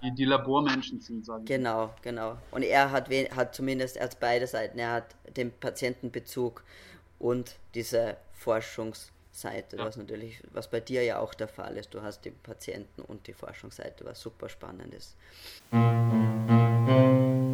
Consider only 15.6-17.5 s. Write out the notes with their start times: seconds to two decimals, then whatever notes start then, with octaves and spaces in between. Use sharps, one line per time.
15.72 A#2
16.10 A2
16.48 A#2
16.87 C3